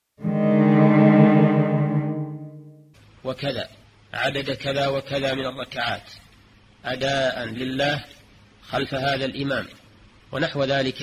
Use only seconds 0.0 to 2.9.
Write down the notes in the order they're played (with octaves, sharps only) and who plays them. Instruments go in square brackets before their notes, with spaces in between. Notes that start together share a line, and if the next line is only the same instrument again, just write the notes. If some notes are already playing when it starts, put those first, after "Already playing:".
[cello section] D3 D#3 G#3